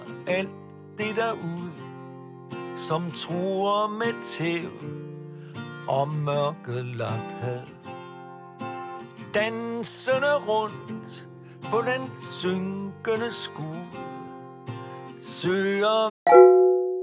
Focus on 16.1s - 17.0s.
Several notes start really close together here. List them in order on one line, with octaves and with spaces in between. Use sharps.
F5 G#5 B4 F#4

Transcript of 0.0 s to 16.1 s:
alt det derude, som truer med tæv og mørke had. Dansende rundt på den synkende skud, søger